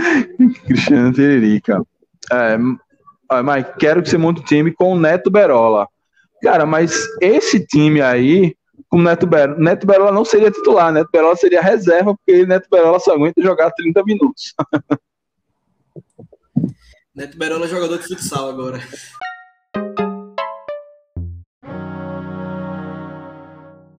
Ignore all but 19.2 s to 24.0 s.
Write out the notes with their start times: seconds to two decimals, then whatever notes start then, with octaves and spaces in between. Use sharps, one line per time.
19.21 F#5 F6 A#6
19.74 G#3 G4 C5 D#5
19.97 G3 G#4 F5 A5 D#6
20.38 C#5 E5 A5 B5 C6
20.68 D5
21.17 F2
21.65 F#2 D#3 F#3 C#4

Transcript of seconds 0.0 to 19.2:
Cristiano Tiririca. É, Mike, quero que você monte o time com o Neto Berola. Cara, mas esse time aí, com o Neto Berola, Neto Berola não seria titular, Neto Berola seria reserva, porque Neto Berola só aguenta jogar 30 minutos. Neto Berola é jogador de futsal agora.